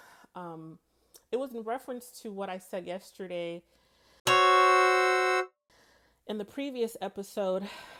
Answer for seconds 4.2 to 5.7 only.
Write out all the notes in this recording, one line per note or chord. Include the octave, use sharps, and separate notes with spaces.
F#4 C5 C#5 E6